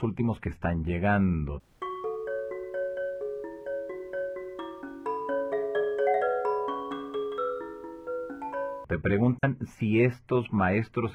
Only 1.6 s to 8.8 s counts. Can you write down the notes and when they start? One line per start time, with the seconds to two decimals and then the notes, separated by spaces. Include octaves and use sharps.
1.82 F#4 C#6
2.04 A4
2.27 C#5
2.51 F#4
2.74 C#5
2.97 C#5
3.21 G#4
3.44 E4
3.66 C#5
3.89 F#4
4.13 C#5
4.36 F#4
4.59 E4 D6
4.83 C#4
5.06 A4 B5
5.29 C#4 C#5
5.52 G#4 E5
5.75 G#4 D5
5.98 G#4 C#5
6.07 F#5
6.14 E5
6.21 B4 D5
6.45 G#4 B5
6.68 C#4 C#6
6.91 C#4 D6
7.14 G#4 D6
7.32 D6
7.38 B4 E6
7.61 E4
7.84 E4
8.07 B4
8.30 C#4
8.42 A5
8.53 C#5 B5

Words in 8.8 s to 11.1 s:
Te preguntan si estos maestros